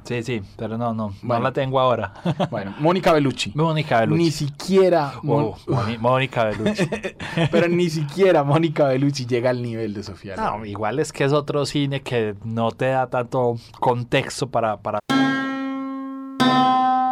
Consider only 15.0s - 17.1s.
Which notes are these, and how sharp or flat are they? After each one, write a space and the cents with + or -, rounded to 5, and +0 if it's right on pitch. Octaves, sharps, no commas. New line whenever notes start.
C4 +45
C4 -30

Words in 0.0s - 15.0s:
Sí, sí, pero no, no. Bueno. No la tengo ahora. Bueno, Mónica Bellucci. Mónica Bellucci. Ni siquiera, Mon- Oh, Mónica Bellucci. pero ni siquiera Mónica Bellucci llega al nivel de Sofía. No, igual es que es otro cine que no te da tanto contexto para, para